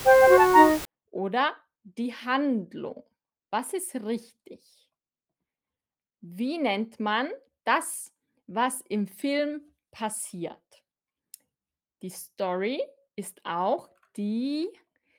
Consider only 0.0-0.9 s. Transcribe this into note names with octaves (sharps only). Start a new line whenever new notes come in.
C5 G5
G5
F#4
A5
D#4 A#5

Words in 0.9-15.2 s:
oder die Handlung? Was ist richtig? Wie nennt man das, was im Film passiert? Die Story ist auch die,